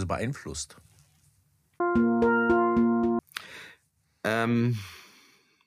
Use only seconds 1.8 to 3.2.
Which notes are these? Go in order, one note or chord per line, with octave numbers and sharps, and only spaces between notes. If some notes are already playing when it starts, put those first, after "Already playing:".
Already playing: F4
A#3
A#4
F4
A#3
F4